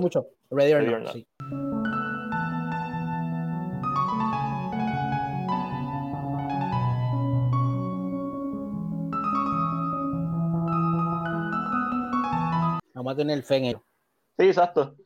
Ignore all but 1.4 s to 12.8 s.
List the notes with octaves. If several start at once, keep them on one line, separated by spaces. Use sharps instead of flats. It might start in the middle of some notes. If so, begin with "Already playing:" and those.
Already playing: C#3 E6
C#4
A3
F#6
B3 E6
B3
E3 A5
B3
B3 A5
E3
E3
B3
F#3
C#3
D#6
F#3 C#6
A3 B5
A5
C#3 G#5
F#3
A3 F#5
G#5
F#5
C#3
C#3 G#5
F#3
B5
B3 A5
C#3
C#3
C#3
C#3
F#5
F#3 G#5
A5
B2 B5
B2
C#4
B2
C#4 C#6
F#3
C#4
C#4
C#4
G#3
E3
C#4
G#3 E6
D#6
C#4 C#6
D#6
E3
C#4
C#4
E3
E3
E3
E6
E3 D#6
E3
D#6
E3
F#6
G#3
B3 E6
E6
B3 D#6
B3 E6
B3 C#6
G#5
E3 A5
E3 B5
D#6